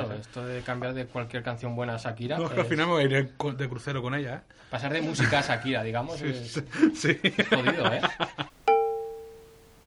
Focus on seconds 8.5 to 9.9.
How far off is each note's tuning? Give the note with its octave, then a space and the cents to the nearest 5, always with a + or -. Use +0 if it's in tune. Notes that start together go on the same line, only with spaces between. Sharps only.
A4 +40 G5 +25